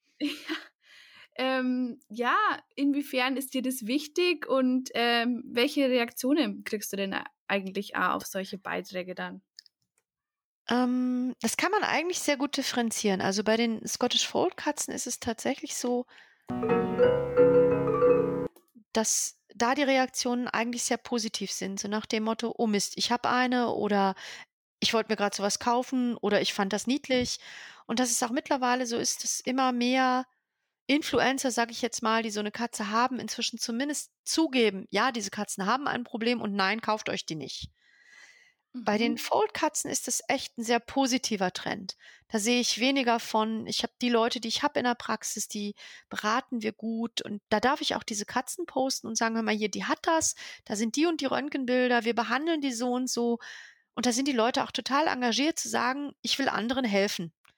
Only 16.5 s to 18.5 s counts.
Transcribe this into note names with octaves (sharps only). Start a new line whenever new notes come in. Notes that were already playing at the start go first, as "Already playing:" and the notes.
Already playing: B2 F#3
A4
F#3 A#3 A#4
B4
C#2 C5
C#3 F3 B4
B4
C#2 A#4
A4
G#4
B4
C#3 F3 A#4
A4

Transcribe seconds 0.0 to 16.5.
Ja, ähm, ja, inwiefern ist dir das wichtig und ähm, welche Reaktionen kriegst du denn eigentlich auch auf solche Beiträge dann? Ähm, das kann man eigentlich sehr gut differenzieren. Also bei den Scottish Fold Katzen ist es tatsächlich so,